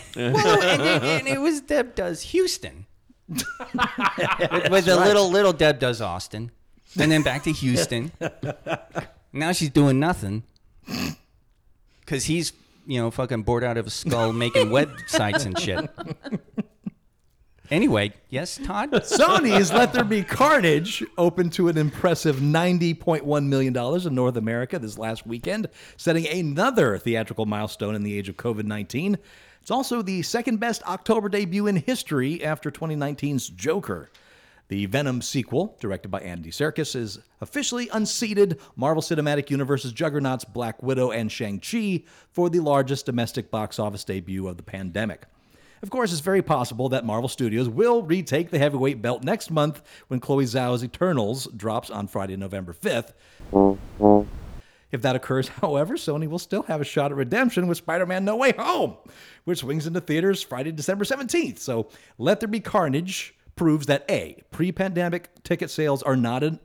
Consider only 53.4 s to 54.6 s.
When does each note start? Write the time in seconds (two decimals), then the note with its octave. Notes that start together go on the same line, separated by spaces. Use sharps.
53.54 G2
54.02 G#2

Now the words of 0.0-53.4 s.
well, and, and- and it was Deb does Houston. with with a little little Deb does Austin, and then back to Houston. now she's doing nothing because he's you know fucking bored out of his skull making websites and shit. Anyway, yes, Todd. Sony's Let There Be Carnage opened to an impressive $90.1 million in North America this last weekend, setting another theatrical milestone in the age of COVID 19. It's also the second best October debut in history after 2019's Joker. The Venom sequel, directed by Andy Serkis, is officially unseated Marvel Cinematic Universe's juggernauts Black Widow and Shang-Chi for the largest domestic box office debut of the pandemic. Of course, it's very possible that Marvel Studios will retake the heavyweight belt next month when Chloe Zhao's Eternals drops on Friday, November 5th.